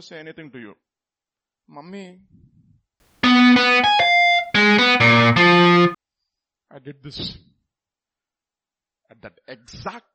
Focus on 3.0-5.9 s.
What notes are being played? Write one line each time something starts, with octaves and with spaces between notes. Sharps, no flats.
B3
B3
G#5
F5
G#3
B3
A#2
F3